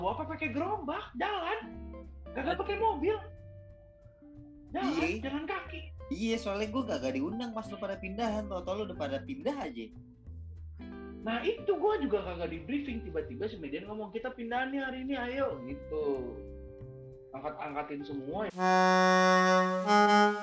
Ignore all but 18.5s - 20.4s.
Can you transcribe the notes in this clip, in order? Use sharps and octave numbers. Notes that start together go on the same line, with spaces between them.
F#3
G#3
G#3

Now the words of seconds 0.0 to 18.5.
bawa apa pakai gerobak, jalan. Kagak pakai mobil. Jalan, Iya. jalan kaki. Iya soalnya gue gak diundang pas lu pada pindahan tau tau lu udah pada pindah aja Nah itu gue juga kagak di briefing tiba-tiba si Median ngomong kita pindahan nih hari ini ayo gitu. Angkat-angkatin semua